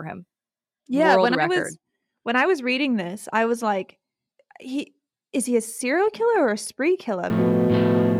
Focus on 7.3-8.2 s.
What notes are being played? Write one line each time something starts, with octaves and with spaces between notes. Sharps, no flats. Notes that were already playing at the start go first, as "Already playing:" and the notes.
Already playing: A2 F3 A3
B2
A2 F3 A3